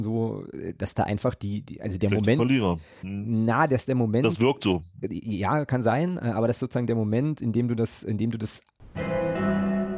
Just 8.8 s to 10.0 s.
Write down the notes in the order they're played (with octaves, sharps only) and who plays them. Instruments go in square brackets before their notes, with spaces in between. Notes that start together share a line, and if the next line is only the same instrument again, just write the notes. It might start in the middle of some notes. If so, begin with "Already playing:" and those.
[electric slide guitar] G2 E3 E4 B4 C5
G3 F#4 E5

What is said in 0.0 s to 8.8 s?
so, dass da einfach die, die also der vielleicht Moment. Hm. Na, dass der Moment. Das wirkt so. Ja, kann sein, äh, aber das ist sozusagen der Moment, in dem du das, in dem du das